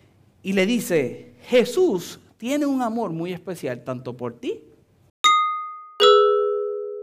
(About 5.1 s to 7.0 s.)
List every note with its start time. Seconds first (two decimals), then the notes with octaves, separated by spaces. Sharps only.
5.24 D#6 C7
6.00 G#4 B4 E6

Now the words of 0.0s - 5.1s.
y le dice, Jesús tiene un amor muy especial tanto por ti